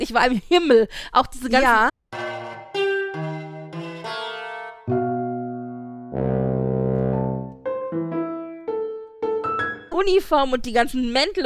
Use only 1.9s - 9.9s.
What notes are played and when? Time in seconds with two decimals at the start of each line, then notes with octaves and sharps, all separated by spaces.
2.12 A2
2.74 G4
3.14 D#3
3.73 E3
4.04 A3 A#3
4.87 B2 F#4 F5
6.13 C2
7.13 A5
7.66 C5
7.92 E3
8.12 E4
8.68 A4
9.22 A4
9.44 E6
9.59 G#6